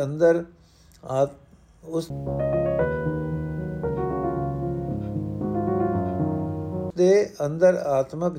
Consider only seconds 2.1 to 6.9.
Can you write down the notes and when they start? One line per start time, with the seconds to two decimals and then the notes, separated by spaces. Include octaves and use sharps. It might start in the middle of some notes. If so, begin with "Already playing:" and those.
Already playing: C#2 C#3
2.26 C#2 C#5
2.39 D#5
2.53 F3 D#5
2.66 C#5
2.79 D#2 B4
3.05 D#3
3.31 D#2
3.58 F#3
3.83 C#2 A#4
3.97 F#4
4.10 C#3 F#4
4.23 F4
4.36 C#2
4.62 F3
4.88 G#2
5.15 D#3
5.41 G#2 F#4
5.54 F4
5.67 F#3 F#4
5.80 F4
5.94 F#2
6.19 D#3
6.46 F#2
6.72 F#3